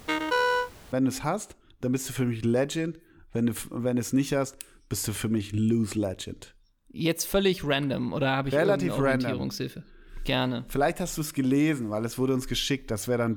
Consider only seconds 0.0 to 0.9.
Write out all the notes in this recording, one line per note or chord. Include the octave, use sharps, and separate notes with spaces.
D#4
D#4
B4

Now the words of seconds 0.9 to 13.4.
wenn du es hast, dann bist du für mich Legend. Wenn du wenn du es nicht hast, bist du für mich Lose Legend. Jetzt völlig random oder habe ich Relativ irgendeine random. Orientierungshilfe? Gerne. Vielleicht hast du es gelesen, weil es wurde uns geschickt. Das wäre dann